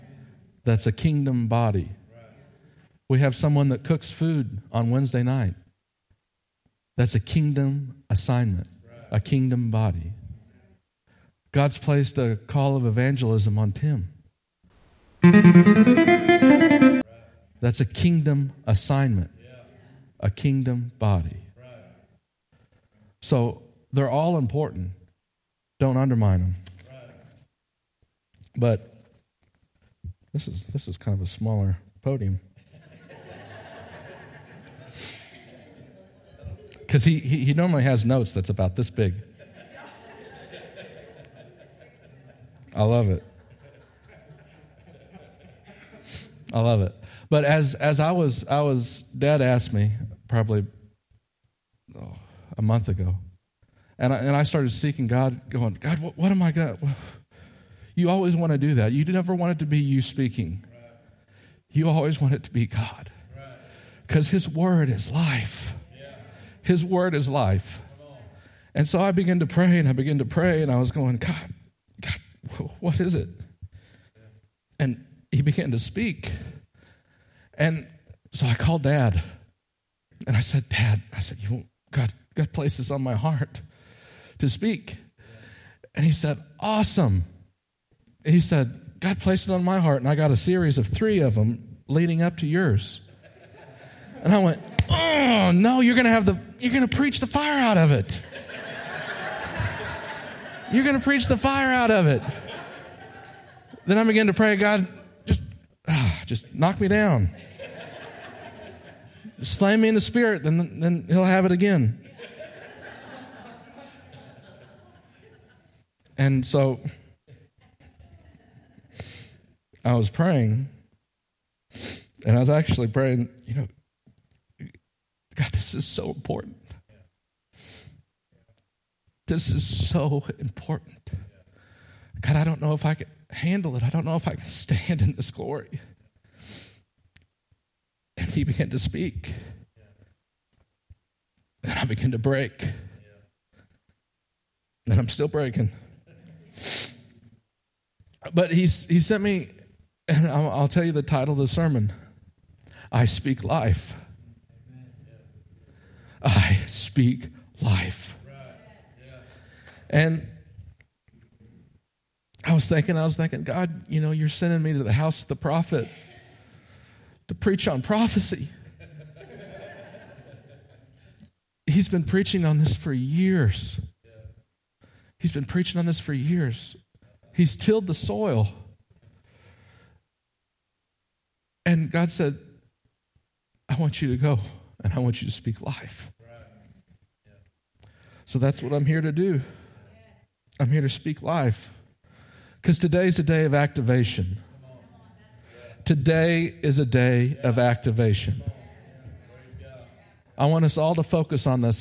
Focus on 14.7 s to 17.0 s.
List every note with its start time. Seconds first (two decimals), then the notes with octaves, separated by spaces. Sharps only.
15.24 F3
15.33 G#3
15.44 F3
15.55 F3
15.66 G#3
15.76 A3
15.87 B3
15.97 E4
16.08 F4
16.29 F4
16.42 C4
16.50 D4
16.61 E4
16.71 D4
16.82 C4